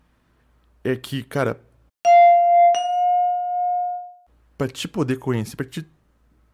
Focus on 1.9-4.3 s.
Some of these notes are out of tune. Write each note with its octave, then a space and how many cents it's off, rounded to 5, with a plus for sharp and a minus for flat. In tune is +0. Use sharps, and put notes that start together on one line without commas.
F5 -10
F5 +40